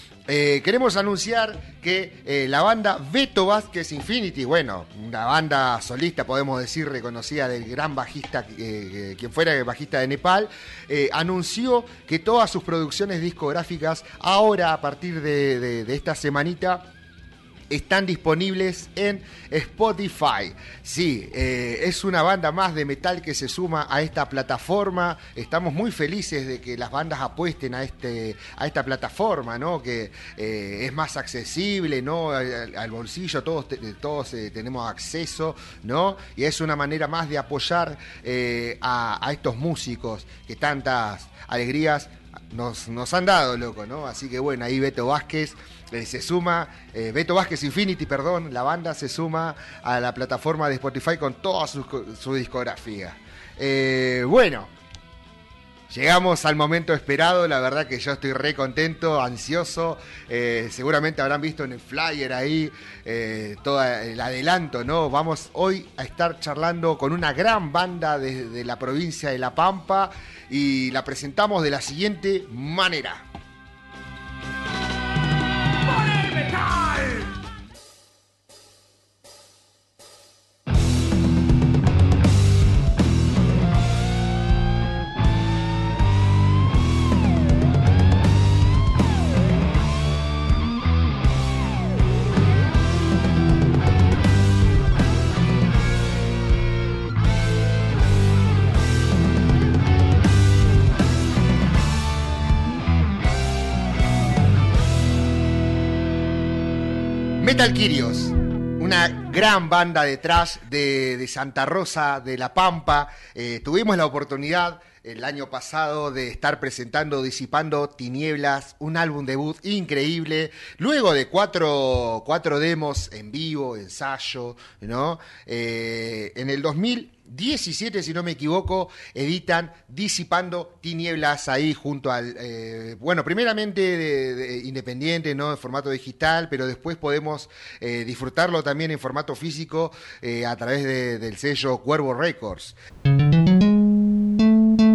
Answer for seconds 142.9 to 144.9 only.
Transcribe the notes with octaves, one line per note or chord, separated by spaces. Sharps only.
C#3
D3
E3
F#3
G#3
A3
A3